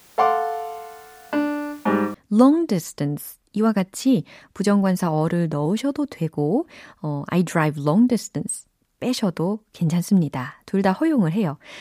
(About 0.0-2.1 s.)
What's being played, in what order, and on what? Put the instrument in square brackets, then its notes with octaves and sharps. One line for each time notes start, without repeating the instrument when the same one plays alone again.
[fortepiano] A4 F5 F#5 C6 D6
D4
G#2 G3 G#3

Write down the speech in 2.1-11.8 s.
long distance. 이와 같이 부정관사 어를 넣으셔도 되고, 어, I drive long distance. 빼셔도 괜찮습니다. 둘 다 허용을 해요.